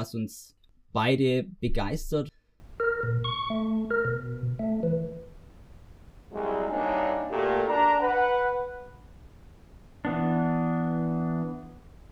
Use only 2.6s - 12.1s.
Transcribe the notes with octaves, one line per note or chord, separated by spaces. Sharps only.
A#4
A#2
C#6
A3
A#4
B2
A3
E3
C2 F#3 G#3
C2 A#3 D4 D#4 C#5 G#5
A#2 A3 F#4 G4 A4 A#4
D4 A#5
B4 F#5
E3 B3 D4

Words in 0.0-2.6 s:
was uns beide begeistert.